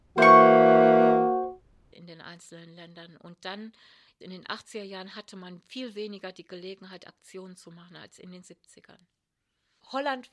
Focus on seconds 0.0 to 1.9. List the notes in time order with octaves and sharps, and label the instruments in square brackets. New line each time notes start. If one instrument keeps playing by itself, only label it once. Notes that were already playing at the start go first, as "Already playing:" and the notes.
[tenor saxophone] E3 [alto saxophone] A#3 [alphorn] F#4 [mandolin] C5 C#6